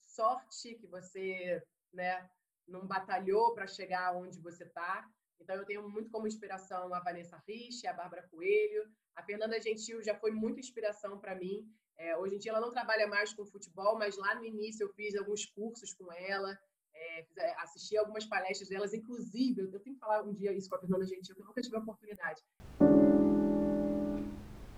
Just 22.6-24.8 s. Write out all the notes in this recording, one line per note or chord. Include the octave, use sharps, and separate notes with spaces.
D3 E3 F#3 G#3 C#4 D4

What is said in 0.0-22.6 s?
sorte, que você né, não batalhou para chegar onde você está. Então, eu tenho muito como inspiração a Vanessa Rich, a Bárbara Coelho. A Fernanda Gentil já foi muita inspiração para mim. É, hoje em dia ela não trabalha mais com futebol, mas lá no início eu fiz alguns cursos com ela, é, é, assisti algumas palestras delas, inclusive, eu tenho que falar um dia isso com a Fernanda Gentil, que eu nunca tive a oportunidade.